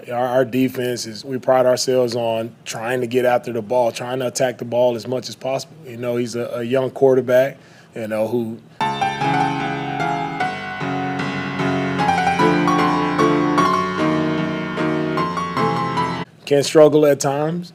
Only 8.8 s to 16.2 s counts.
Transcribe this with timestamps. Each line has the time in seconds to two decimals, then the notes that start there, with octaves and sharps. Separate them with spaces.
8.81 C#2 A5
9.01 G5
9.21 C#3 E3 G#5
9.34 F#5
9.40 G5
9.60 C#2
10.00 C#3 E3 F5
10.40 G1 F#5
10.80 F#2 C#3
11.19 G1
11.59 F#2 C#3
11.99 F2 G#5
12.08 G5
12.18 F#5
12.27 G5
12.39 D3 F3 A3 B5
12.68 C#6
12.78 F2 C6
13.18 D3 F3 A3 C#6
13.58 F#2 C#6
13.65 C6
13.73 C#6
13.98 D#3 F#3 A#3 D#4
14.38 F#2
14.77 D#3 F#3 A#3 D#4
15.17 F2 C6
15.37 C#6
15.57 C3 E3 A3 C6
15.76 C6
15.97 F2 B5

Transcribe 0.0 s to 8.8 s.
Our, our defense is we pride ourselves on trying to get after the ball, trying to attack the ball as much as possible. You know, he's a, a young quarterback, you know, who